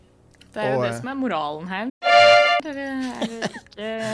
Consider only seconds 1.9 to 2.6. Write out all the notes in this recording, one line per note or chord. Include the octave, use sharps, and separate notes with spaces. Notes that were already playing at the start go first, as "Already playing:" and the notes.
D5 F5